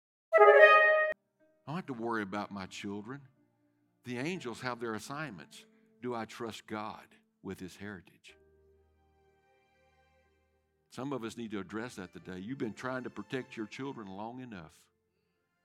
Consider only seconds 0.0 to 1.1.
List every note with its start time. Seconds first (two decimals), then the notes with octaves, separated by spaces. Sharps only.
0.32 E5
0.38 G#4
0.45 D5
0.52 C#5
0.59 D#5